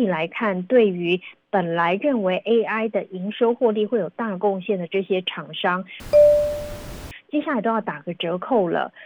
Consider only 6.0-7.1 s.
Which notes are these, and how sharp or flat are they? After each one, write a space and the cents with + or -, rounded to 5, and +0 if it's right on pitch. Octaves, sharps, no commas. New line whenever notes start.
D5 +10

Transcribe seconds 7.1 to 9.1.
接下来都要打个折扣了。